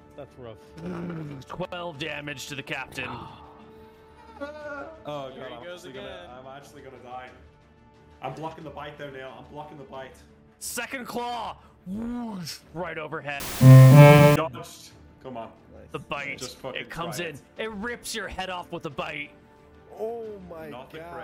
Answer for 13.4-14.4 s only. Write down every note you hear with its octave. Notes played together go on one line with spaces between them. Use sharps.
C3
D3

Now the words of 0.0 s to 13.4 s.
That's rough. 12 damage to the captain. Oh god, I'm actually gonna. I'm actually gonna die. I'm blocking the bite though, now. I'm blocking the bite. Second claw, whoosh, right overhead.